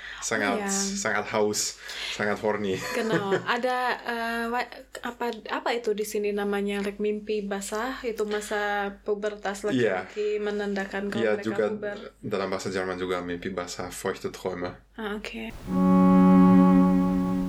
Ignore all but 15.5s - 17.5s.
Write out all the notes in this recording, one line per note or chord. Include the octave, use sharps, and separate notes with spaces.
F#3 C#4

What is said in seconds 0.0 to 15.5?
sangat ya. sangat haus sangat horny Genau, ada wa- apa apa itu di sini namanya like mimpi basah itu masa pubertas laki-laki menandakan kalau Iya mereka juga puber. dalam bahasa Jerman juga mimpi basah feuchte Träume Ah, oke.